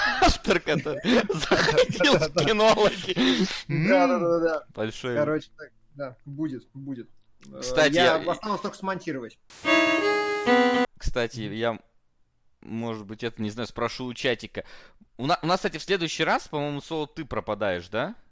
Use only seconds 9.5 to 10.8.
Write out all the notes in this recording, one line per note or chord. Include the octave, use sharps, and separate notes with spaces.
D#4 E4 C#5
G#4
B3 C4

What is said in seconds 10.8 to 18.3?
Кстати, я, может быть, это, не знаю, спрошу у чатика. У нас, кстати, в следующий раз, по-моему, Соло, ты пропадаешь, да?